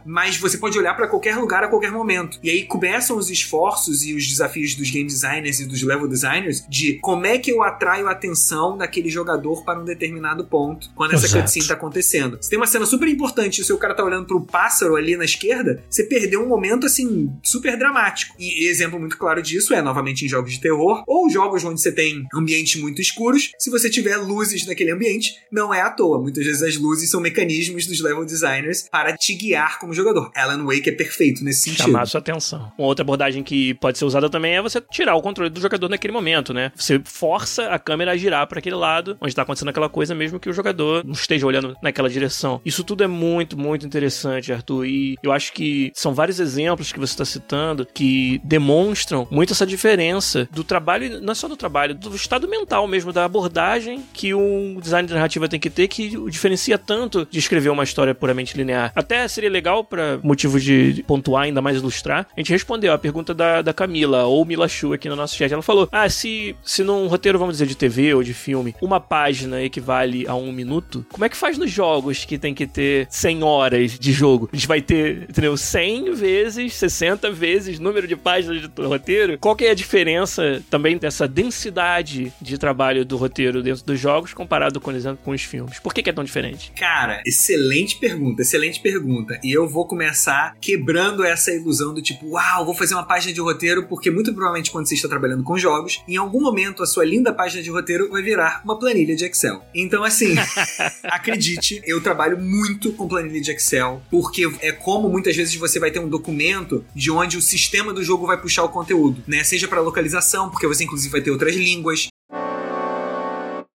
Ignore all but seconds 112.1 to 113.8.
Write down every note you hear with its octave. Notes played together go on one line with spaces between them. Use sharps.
B2 F#3 A3 C4 D4 F#4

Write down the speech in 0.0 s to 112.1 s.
mas você pode olhar para qualquer lugar a qualquer momento. E aí começam os esforços e os desafios dos game designers e dos level designers de como é que eu atraio a atenção daquele jogador para um determinado ponto quando essa cutscene tá acontecendo. Você tem uma cena super importante, o seu cara tá olhando pro pássaro ali na esquerda, você perdeu um momento assim super dramático. E exemplo muito claro disso é novamente em jogos de terror ou jogos onde você tem ambientes muito escuros. Se você tiver luzes naquele ambiente, não é à toa. Muitas vezes as luzes são mecanismos dos level designers para te guiar como jogador. Alan Wake é perfeito nesse sentido. Chamar sua atenção. Uma outra abordagem que pode ser usada também é você tirar o controle do jogador naquele momento, né? Você força a câmera a girar para aquele lado onde está acontecendo aquela coisa, mesmo que o jogador não esteja olhando naquela direção. Isso tudo é muito, muito interessante, Arthur. E eu acho que são vários exemplos que você está citando que demonstram muito essa diferença do trabalho, não é só do trabalho, do estado mental mesmo, da abordagem que um design de narrativa tem que ter, que o diferencia tanto de escrever uma história puramente linear. Até seria legal, para motivos de pontuar, ainda mais ilustrar, a gente respondeu a pergunta da, da Camila, ou Mila Chu aqui no nosso chat. Ela falou: Ah, se, se num roteiro, vamos dizer, de TV ou de filme, uma página equivale a um minuto, como é que faz nos jogos que tem que ter 100 horas de jogo? A gente vai ter, entendeu? 100 vezes, 60 vezes número de páginas de roteiro? Qual que é a diferença também dessa densidade de trabalho do roteiro dentro dos jogos comparado, por exemplo, com os filmes? Por que, que é tão diferente? Cara, excelente pergunta, excelente pergunta. E eu vou começar quebrando essa ilusão do tipo, uau, vou fazer uma página de roteiro, porque muito provavelmente quando você está trabalhando com jogos, em algum momento a sua linda página de roteiro vai virar uma planilha de Excel. Então, assim, acredite, eu trabalho muito com planilha de Excel, porque é como muitas vezes você vai ter um documento de onde o sistema do jogo vai puxar o conteúdo, né? Seja para localização, porque você inclusive vai ter outras línguas.